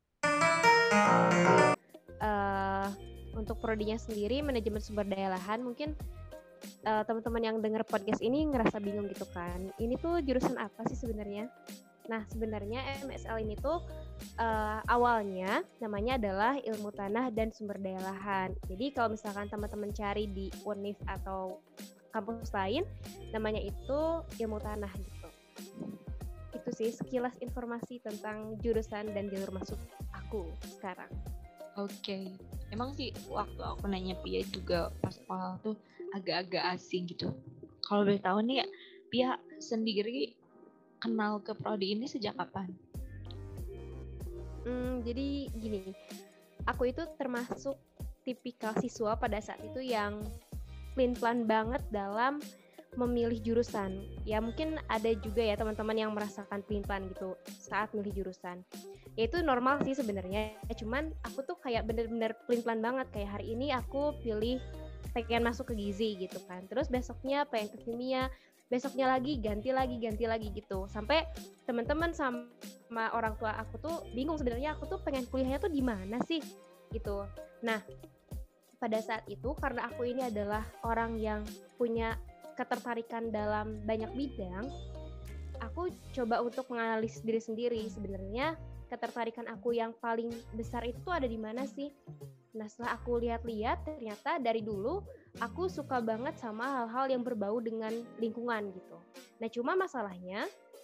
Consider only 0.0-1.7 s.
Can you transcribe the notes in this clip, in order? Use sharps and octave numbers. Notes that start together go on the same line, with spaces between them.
D4
E4
A#4
G#3
A#1
F3
B1
D4